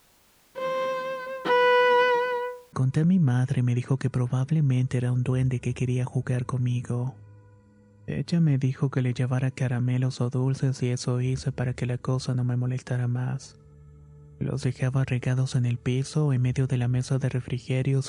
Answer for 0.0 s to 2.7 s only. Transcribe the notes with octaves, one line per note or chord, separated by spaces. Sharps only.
C5
B4